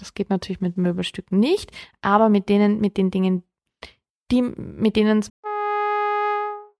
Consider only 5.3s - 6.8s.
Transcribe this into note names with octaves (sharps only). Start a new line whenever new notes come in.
G#4